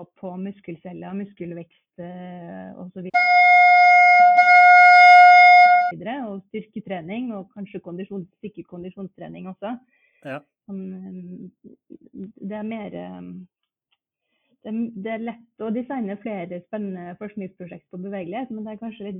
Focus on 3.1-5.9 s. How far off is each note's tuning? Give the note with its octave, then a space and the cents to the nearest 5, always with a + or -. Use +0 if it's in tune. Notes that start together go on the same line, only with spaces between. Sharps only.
F5 +40
F5 +45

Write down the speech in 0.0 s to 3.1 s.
på muskelceller, muskelvekst eh, osv.